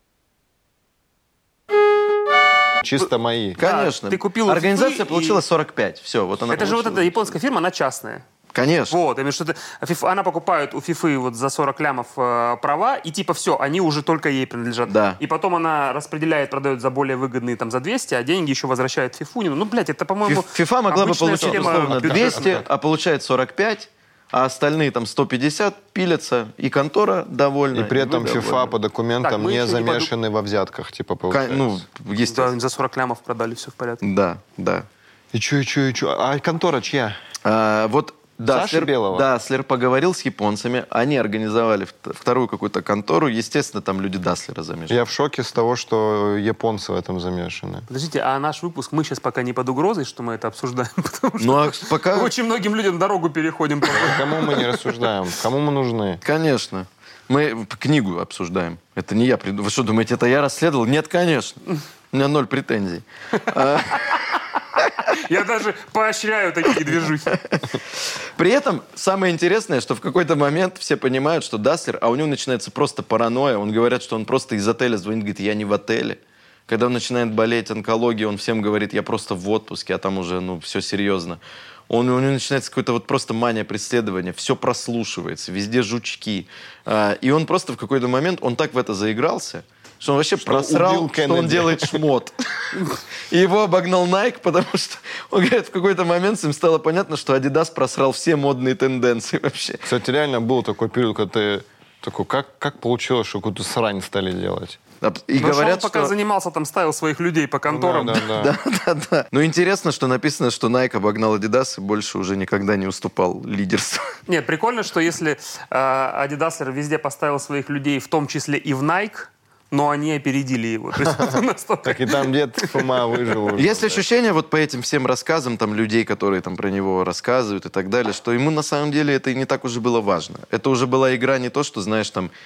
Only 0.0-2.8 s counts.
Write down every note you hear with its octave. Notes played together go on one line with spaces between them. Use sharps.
G#4
D5 F#5